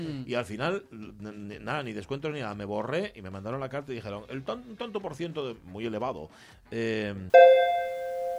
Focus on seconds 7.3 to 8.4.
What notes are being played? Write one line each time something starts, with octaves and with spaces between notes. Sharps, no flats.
C5 F5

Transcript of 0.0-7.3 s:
Y al final, nada, ni descuentos ni nada, me borré y me mandaron la carta y dijeron, el tanto por ciento, de- muy elevado, eh,